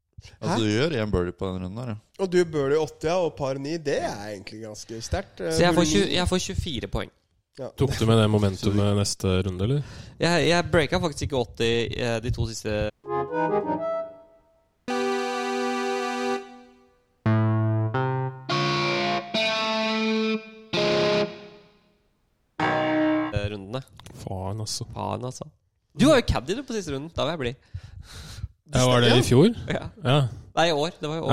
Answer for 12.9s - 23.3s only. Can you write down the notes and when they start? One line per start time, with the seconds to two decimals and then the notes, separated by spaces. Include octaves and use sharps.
13.06 F2 C#3 F4 G#4
13.30 E3 D#4 B4
13.48 F2 D#3 G#3 G4 G#4
13.63 F2 A2 E3 F#3 D4 D#4
13.78 E5
14.88 B3 G4
17.26 A2
17.94 C3
18.50 F4 C#5
19.35 A3
20.74 F3 G#3
22.60 B1 D#3 D#4